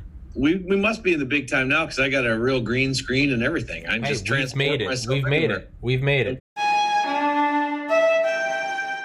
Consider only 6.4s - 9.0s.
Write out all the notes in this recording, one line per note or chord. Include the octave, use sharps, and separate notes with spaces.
G#5
D4
E5
G5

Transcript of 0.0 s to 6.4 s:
We, we must be in the big time now because I got a real green screen and everything. I'm Hey, just we've made it. We've made everywhere. it. We've made it.